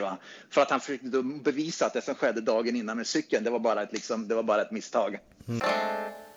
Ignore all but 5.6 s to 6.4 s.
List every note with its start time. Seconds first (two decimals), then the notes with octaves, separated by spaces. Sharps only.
5.61 C4
5.64 D4
5.66 A3
5.69 G#3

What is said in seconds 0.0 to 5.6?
Va? För att han försökte då bevisa att det som skedde dagen innan med cykeln, det var bara ett, liksom, det var bara ett misstag. Mm.